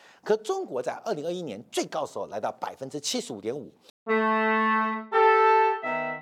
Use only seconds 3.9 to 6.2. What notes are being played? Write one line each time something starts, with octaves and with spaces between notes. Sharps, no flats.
A3
G4 A4
D#3 B3 E5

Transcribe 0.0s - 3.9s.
可中国在二零二一年最高的时候来到百分之七十五点五。